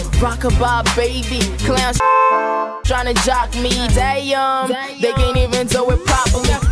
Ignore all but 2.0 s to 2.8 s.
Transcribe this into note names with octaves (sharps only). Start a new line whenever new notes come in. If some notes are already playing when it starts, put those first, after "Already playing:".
Already playing: A4 C5
A3 D4 F4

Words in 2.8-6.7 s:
tryna jock me, damn. They can't even do it properly.